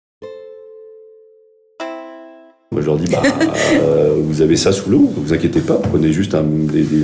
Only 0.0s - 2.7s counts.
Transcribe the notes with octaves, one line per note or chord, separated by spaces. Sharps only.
A4 C5
C4 E4